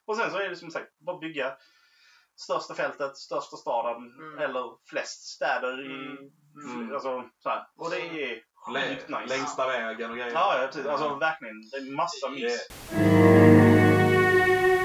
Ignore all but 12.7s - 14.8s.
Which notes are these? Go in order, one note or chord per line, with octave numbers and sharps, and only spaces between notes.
G#2 D#3 F#3 A#3 E4
F#4